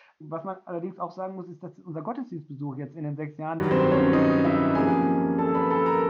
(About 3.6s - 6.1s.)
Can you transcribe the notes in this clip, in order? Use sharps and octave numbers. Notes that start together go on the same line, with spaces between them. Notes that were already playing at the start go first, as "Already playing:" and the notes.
Already playing: G2 D#3 F#3
C4 C5
C#4 C#5
D#4 D#5
E4 E5
C3 F3 A#3 C#4 G#4 G#5
A4 A5
B4 B5
A4 A5
A#4 A#5